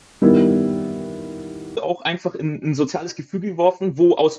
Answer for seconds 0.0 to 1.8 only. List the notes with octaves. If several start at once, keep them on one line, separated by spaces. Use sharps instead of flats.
D#3 G3 B3 E4